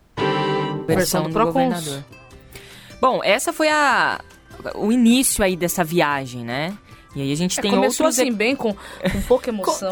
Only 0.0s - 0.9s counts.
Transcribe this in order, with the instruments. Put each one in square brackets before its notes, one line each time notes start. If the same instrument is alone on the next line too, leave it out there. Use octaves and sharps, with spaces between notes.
[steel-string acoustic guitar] D3 D#3 G3 [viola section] C4 G4 A4 [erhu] B5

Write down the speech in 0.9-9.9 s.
conversão do Procons. governador. Bom, essa foi a o início aí dessa viagem, né? E aí a gente É, tem começou outros assim bem, com, com pouca Co- emoção.